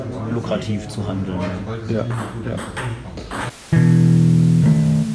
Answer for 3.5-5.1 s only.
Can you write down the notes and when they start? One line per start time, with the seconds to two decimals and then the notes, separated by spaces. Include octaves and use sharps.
3.73 B2 E3
4.63 D#3 A3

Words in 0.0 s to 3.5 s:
lukrativ zu handeln. ja, ja.